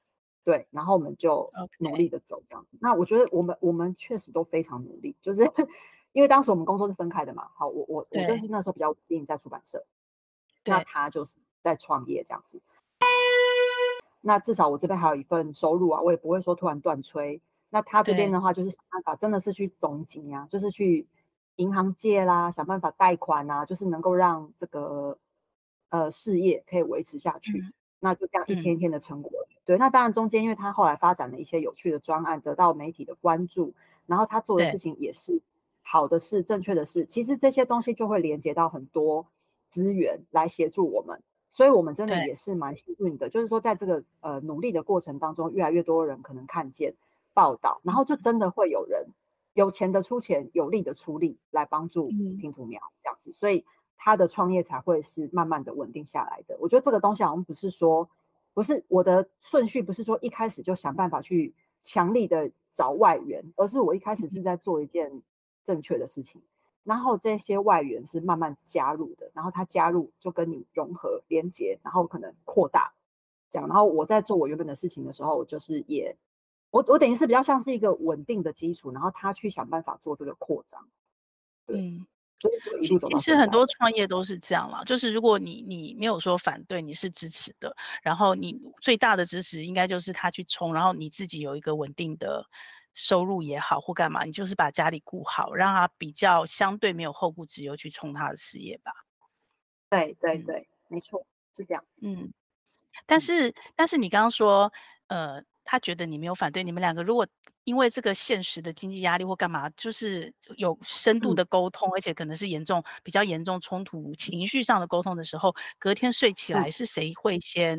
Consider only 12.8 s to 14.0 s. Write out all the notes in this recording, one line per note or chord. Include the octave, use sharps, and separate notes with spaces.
B4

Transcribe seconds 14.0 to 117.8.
那至少我这边还有一份收入啊，我也不会说突然断炊。那他这边的话，就是想办法，真的是去总经啊，就是去银行借啦，想办法贷款啊，就是能够让这个呃事业可以维持下去。嗯、那就这样一天一天的成果。嗯、对，那当然中间因为他后来发展了一些有趣的专案，得到媒体的关注，然后他做的事情也是好的事、正确的事。其实这些东西就会连接到很多资源来协助我们。所以，我们真的也是蛮幸运的，就是说，在这个呃努力的过程当中，越来越多人可能看见报道，然后就真的会有人有钱的出钱，有力的出力来帮助拼图苗这样子，嗯、所以他的创业才会是慢慢的稳定下来的。我觉得这个东西好像不是说，不是我的顺序，不是说一开始就想办法去强力的找外援，而是我一开始是在做一件正确的事情，然后这些外援是慢慢加入的，然后他加入就跟你融合连接，然后可能扩大这样，然后我在做我原本的事情的时候，就是也我我等于是比较像是一个稳定的基础，然后他去想办法做这个扩张，对。嗯其实很多创业都是这样啦，就是如果你你没有说反对，你是支持的，然后你最大的支持应该就是他去冲，然后你自己有一个稳定的收入也好或干嘛，你就是把家里顾好，让他比较相对没有后顾之忧去冲他的事业吧。对对对，没错，是这样。嗯，但是但是你刚刚说，呃。他觉得你没有反对，你们两个如果因为这个现实的经济压力或干嘛，就是有深度的沟通，嗯、而且可能是严重、比较严重冲突、情绪上的沟通的时候，隔天睡起来是谁会先？